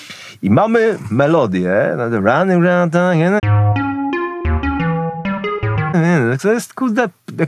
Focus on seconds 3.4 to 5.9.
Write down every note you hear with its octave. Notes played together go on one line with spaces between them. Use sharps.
G#2
C#4
F4
D#2
C#4
E3
G3
G#4
A2
D#3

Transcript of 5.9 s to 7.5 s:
to jest kurde,